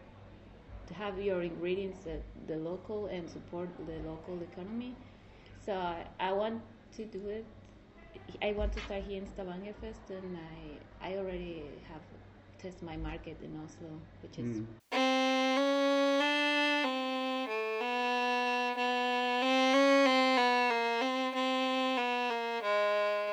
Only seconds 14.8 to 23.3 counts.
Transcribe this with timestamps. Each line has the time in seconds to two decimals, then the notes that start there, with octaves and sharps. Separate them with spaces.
14.92 C4
15.56 C#4
16.20 D4
16.84 C4
17.49 A3
17.80 B3
18.77 B3
19.42 C4
19.73 C#4
20.05 C4
20.37 B3
20.70 A#3
21.01 C4
21.34 C4
21.97 B3
22.30 A#3
22.62 G#3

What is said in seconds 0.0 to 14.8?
to have your ingredients at the local and support the local economy. So I, I want to do it. I want to start here in Stavanger first, and I I already have test my market in Oslo, which is Mm.